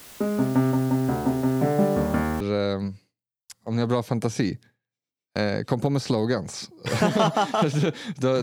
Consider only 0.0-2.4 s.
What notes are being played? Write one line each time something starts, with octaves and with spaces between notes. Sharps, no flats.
G#3
C3
C3
C3
C3
D2
C3
C3
D3
G3
D#2
D#2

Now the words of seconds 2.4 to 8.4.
eh, om ni har bra fantasi, eh, kom på med slogans. det,